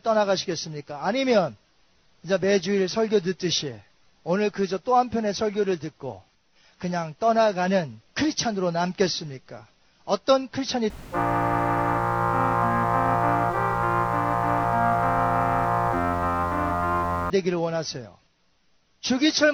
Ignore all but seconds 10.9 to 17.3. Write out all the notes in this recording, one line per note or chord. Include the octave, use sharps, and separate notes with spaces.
A#2 F3 D4
C4
A#3
C4
D4
A#2 F3 G4
F4
D4
D4
A#3
C4
F2 F3 C4
C4
D4
F4